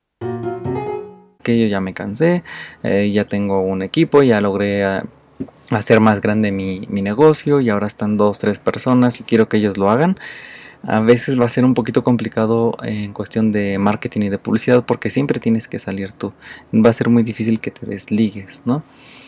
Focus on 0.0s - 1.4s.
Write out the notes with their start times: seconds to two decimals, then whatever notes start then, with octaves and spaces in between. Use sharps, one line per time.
0.21 A#2 F#4
0.43 F#3 F4
0.64 C3 F#4
0.75 G#4
0.86 F#3 G#4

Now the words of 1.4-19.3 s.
que yo ya me cansé, eh, ya tengo un equipo, ya logré ah, hacer más grande mi, mi negocio y ahora están dos, tres personas y quiero que ellos lo hagan a veces va a ser un poquito complicado en cuestión de marketing y de publicidad porque siempre tienes que salir tú. Va a ser muy difícil que te desligues, ¿no?